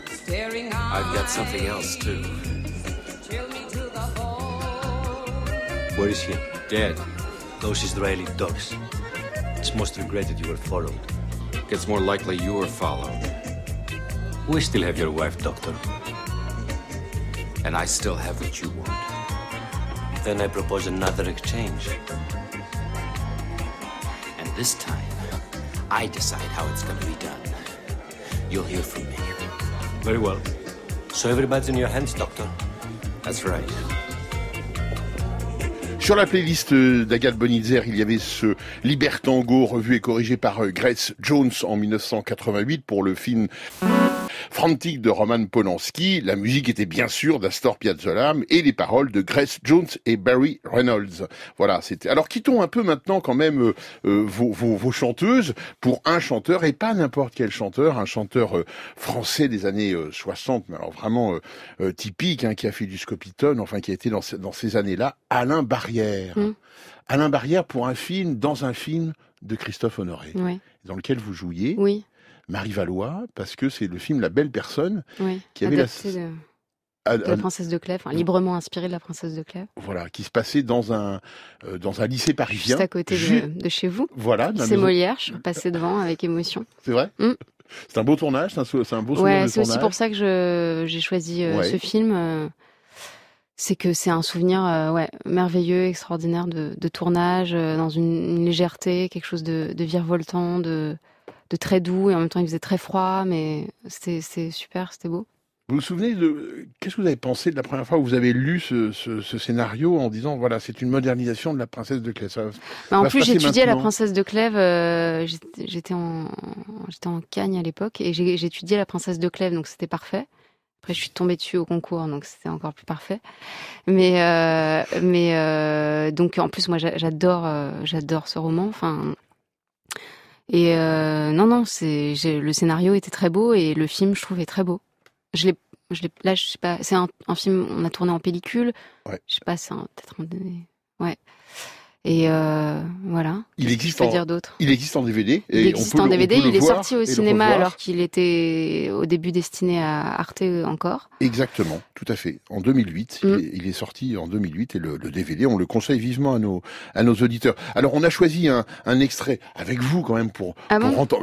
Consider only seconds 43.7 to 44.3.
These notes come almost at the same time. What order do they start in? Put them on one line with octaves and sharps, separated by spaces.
F#3 A3 B3 C#4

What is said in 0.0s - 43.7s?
I've got something else, too. Chill me to the bone. Where is he? Dead. Those Israeli dogs. It's most regretted you were followed. It's more likely you were followed. We still have your wife, Doctor. And I still have what you want. Then I propose another exchange. And this time, I decide how it's gonna be done. You'll hear from me. Very well. So everybody's in your hands, Doctor. That's right. Sur la playlist euh, d'Agathe Bonitzer, il y avait ce Libertango revu et corrigé par euh, Grace Jones en 1988 pour le film